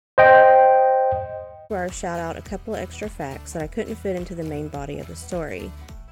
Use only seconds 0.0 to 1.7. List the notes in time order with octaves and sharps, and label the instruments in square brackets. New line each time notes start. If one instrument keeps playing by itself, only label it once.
[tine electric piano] C5 D#5 G5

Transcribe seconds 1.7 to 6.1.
where I shout out a couple extra facts that I couldn't fit into the main body of the story.